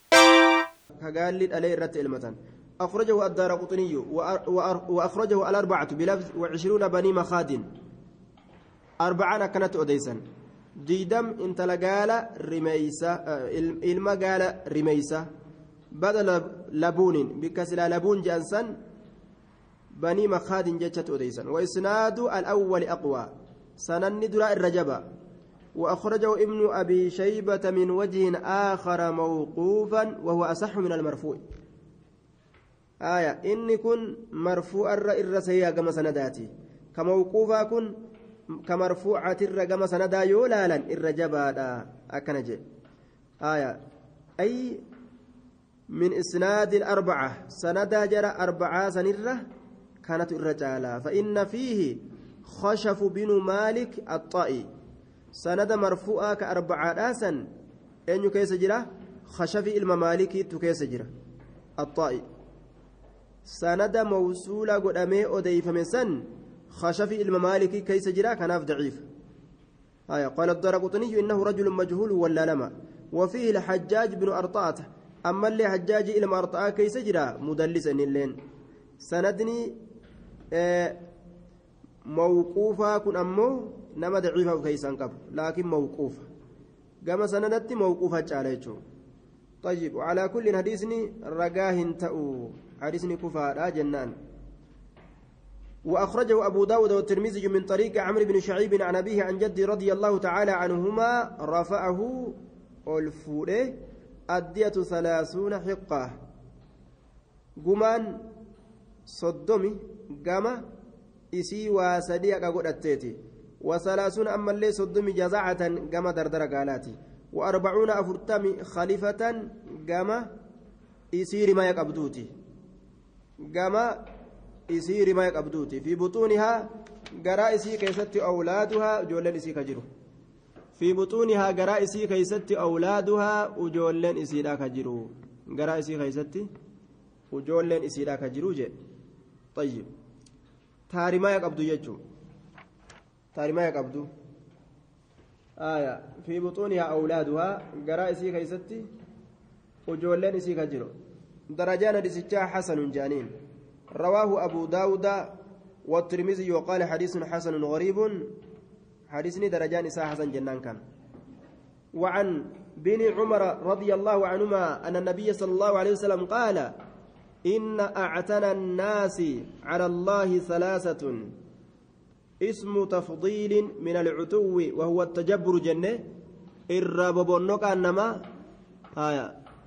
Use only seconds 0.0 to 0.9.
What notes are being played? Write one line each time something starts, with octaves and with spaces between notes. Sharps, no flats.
E4 C5 G5 A#5 D6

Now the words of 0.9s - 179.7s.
ka gaalli dhalee irratti ilmatan أخرجه الدار قطني وأخرجه الأربعة بلفظ وعشرون بني مخاد أربعة كانت أديسا gaala rimeysa ilma gaala rimeysa bada labuunin bikka silaa labuun je'an san banii makaadin jechatti odeysan waisnaadu alawwali aqwaa sananni duraa irra وأخرجه ابن أبي شيبة من وجه آخر موقوفا وهو أصح من المرفوع آية إني كن مرفوع الرسيا كما سنداتي كموقوفا كن laalan irra jabaadha akkana jedhe aya ay min isnaadi arbaca sanadaa jara arbacaa sanirra kanatu irra caalaa فإن فيه خشف بن مالك الطائي. سند مرفوعة كأربعة آسا. أن كيس جرا؟ خشف إلما مالكي تكيس الطائي. سند موصولة قد أمي أديف من سن. خشفي الممالك كيس جرا كناف ضعيف. آية. قال الدرقطني إنه رجل مجهول ولا لما. وفيه الحجاج بن أرطاة. أما اللي حجاج إلى أرطاة كيس جرا اللين. سندني آه موقوفا كن أمو نما ضعيفا كيسا قبل لكن موقوفا كما سندت موقوفا جاليتشو طيب وعلى كل حديثني رقاه تأو حديثني كفار جنان وأخرجه أبو داود والترمذي من طريق عمرو بن شعيب عن أبيه عن جدي رضي الله تعالى عنهما رفعه الفوله الدية ثلاثون حقة قمان صدمي قام إسي وسديق قد أتيتي وثلاثون أما اللي صدمي جزعة قام دردر قالاتي وأربعون أفرتمي خليفة قام إسي رما يقبدوتي قام isii rimaa qabduuti fi buxuunihaa garaa isii keessatti awlaaduhaa ijoolleen isii ka jiru fi buxuunihaa garaa isii keessatti awlaaduhaa ijoolleen isiidha ka jiru garaa isii keessatti ijoolleen isiidha ka jiru jedhe tayyib taarimaa qabdu jechuun taarimaa qabdu fi buxuunihaa awlaaduhaa garaa isii keessatti ijoolleen isii ka jiru darajaan hadisichaa hasanun jaaniin رواه أبو داود والترمذي وقال حديث حسن غريب حديثني درجان إساء حسن جنان كان وعن بن عمر رضي الله عنهما أن النبي صلى الله عليه وسلم قال إن أعتنى الناس على الله ثلاثة. اسم تفضيل من العتو وهو التجبر جنة. الرب بنك أنما. آية.